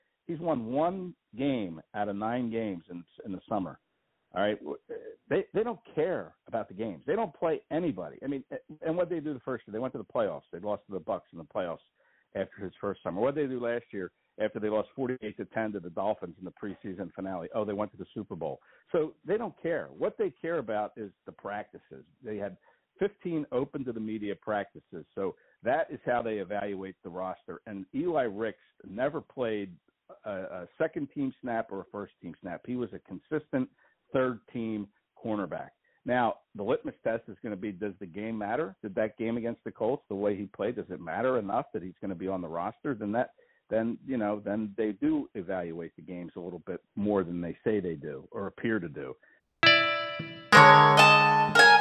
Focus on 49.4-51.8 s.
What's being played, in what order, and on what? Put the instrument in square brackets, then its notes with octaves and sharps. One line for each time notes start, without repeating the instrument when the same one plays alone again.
[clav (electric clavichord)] E4 D5
[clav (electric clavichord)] D3 G#3 [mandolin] A#4 C5 C#5
[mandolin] D#5 A5
A#4 G#5